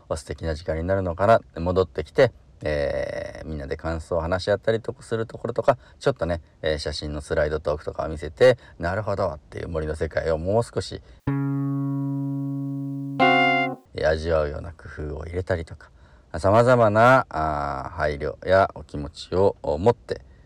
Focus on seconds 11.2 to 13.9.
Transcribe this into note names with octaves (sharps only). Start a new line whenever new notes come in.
C#3
C4 F#4 F5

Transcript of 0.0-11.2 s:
素敵な時間になるのかな。って戻ってきて、えー、みんなで感想を話し合ったりとかするところとかちょっとね、えー、写真のスライドトークとかを見せてなるほどっていう森の世界をもう少し、